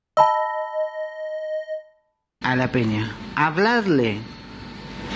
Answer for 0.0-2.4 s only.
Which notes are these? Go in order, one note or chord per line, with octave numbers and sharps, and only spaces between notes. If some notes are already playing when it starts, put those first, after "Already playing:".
D#5 A5 B5 E6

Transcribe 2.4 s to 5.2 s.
A la peña. Hablarle.